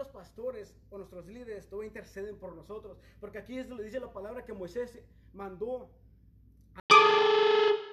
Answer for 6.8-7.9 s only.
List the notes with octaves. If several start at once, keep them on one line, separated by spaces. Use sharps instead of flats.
G#4 A4 D6 D#6